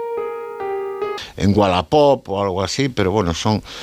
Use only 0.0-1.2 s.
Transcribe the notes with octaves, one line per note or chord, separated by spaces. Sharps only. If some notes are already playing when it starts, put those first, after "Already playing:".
Already playing: A#4
G#4
G4
G#4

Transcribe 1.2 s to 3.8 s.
en Wallapop o algo así, pero bueno, son,